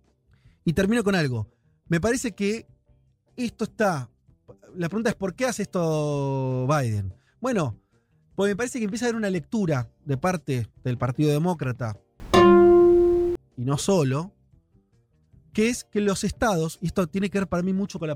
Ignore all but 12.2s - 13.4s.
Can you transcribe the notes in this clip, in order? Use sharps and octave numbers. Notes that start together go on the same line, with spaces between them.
F4